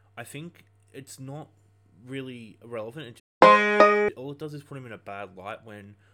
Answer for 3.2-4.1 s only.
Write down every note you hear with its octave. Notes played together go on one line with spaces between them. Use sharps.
G#3 C5
D#5